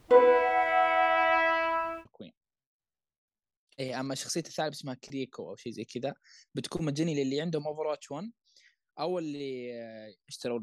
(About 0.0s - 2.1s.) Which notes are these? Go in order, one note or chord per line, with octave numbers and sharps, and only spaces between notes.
E4 B4 F#5